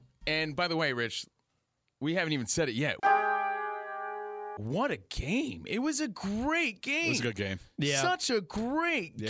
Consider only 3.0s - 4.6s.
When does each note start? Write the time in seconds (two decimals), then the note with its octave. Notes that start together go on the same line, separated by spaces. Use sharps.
3.03 G#3 G4 G5